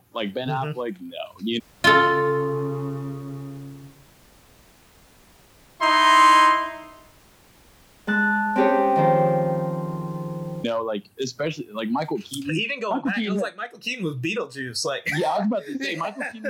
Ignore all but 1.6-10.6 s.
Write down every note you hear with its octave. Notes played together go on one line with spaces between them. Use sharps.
C#3 F4 A4
D#4 E4 C6
G#3 A5 F#6
C4 C#4 G4 G#4 C#5
D#3 F3 C5